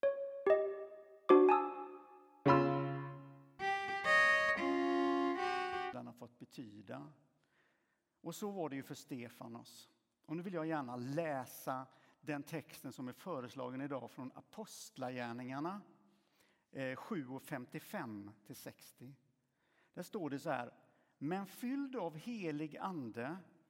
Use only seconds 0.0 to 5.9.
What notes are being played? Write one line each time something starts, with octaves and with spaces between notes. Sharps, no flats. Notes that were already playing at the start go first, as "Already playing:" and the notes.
C#5
G4 D#5
D4 F#4 C5 D6
G#5 A5 D#6 E6
C#3 C#4 F4 B5 C6 E6
G4
C#5 D#5
C#4 F4
F#4 G4